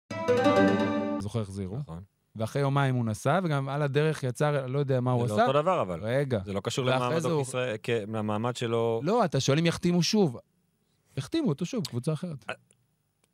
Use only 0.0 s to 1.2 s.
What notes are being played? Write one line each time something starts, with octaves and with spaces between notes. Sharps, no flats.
E4
B3
C4
D4
G3
A3
D4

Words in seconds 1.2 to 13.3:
זוכר החזירו, נכון. ואחרי יומיים הוא נסע, וגם על הדרך יצר, לא יודע מה הוא זה עשה. לא אותו דבר, אבל. רגע. זה לא קשור למעמדו זה הוא- כישראל, למעמד שלו. לא, אתה שואל אם יחתימו שוב. החתימו אותו שוב, קבוצה אחרת.